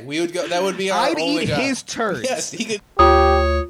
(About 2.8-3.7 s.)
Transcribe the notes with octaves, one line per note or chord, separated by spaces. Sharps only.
D2 F4 G4 C#5 D#6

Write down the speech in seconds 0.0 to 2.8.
We would go. That would be our I'd only eat job. his turds. Yes, he could.